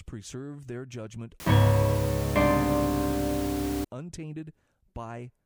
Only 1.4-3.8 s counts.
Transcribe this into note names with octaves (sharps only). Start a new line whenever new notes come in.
C#2 G#2 B3 C#5
C2 D4 D5 C6 C7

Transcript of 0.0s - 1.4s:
preserve their judgment